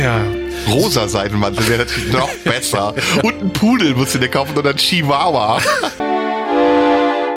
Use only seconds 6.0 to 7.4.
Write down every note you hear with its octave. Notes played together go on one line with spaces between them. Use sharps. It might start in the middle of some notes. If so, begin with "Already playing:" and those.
Already playing: A3 D4 F#4
D4 F4 G#4 B4